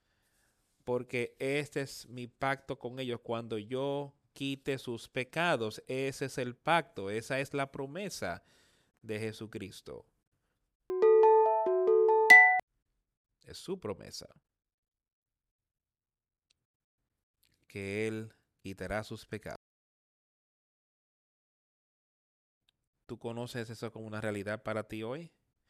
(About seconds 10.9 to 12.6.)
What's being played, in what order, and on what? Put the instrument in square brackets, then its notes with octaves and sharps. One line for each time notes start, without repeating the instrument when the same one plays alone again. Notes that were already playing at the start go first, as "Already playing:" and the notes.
Already playing: [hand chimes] F#4
A4
A5
E5
F#4
A4
A5
[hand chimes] F#5 [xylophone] B6